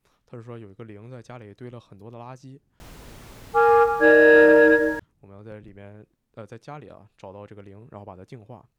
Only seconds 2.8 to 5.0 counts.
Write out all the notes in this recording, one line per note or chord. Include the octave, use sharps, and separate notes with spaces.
A#4 G#5 D6 F6
D#4 A#4 D5 G#6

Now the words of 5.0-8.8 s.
我们要在里面呃在家里啊找到这个零，然后把它净化。